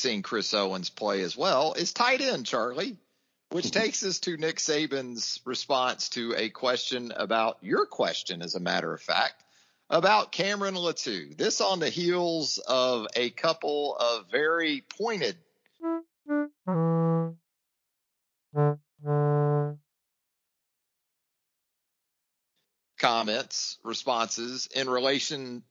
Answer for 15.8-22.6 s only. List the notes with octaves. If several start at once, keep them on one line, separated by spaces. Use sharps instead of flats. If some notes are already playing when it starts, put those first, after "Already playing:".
E4
D4
F#3
E3
D3
D3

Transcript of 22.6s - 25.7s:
comments, responses in relation